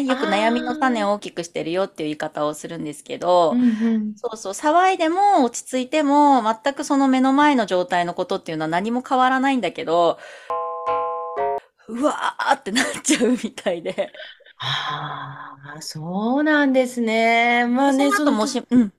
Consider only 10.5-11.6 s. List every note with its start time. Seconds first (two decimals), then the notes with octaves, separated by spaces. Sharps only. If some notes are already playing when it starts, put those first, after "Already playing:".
Already playing: B4 E5 G#5 C6
10.87 B4 E5 G#5 C6
11.37 G#4 C#5 F5 A#5